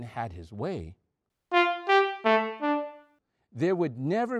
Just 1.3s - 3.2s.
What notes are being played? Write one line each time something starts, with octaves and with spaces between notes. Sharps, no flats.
F4
G4
A3
D4